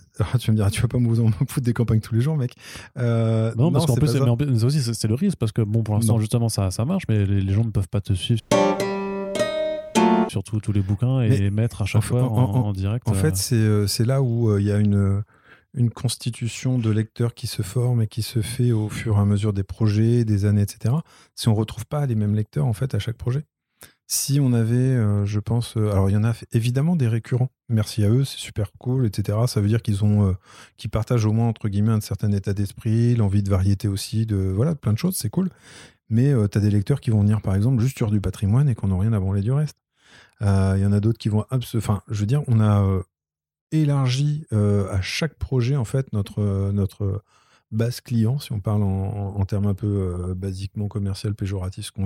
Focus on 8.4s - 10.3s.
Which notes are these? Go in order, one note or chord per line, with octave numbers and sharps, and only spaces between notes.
F3 G3 D4 G4 C#5
G3
D#4 D#5
F#3 A3 A#3 F4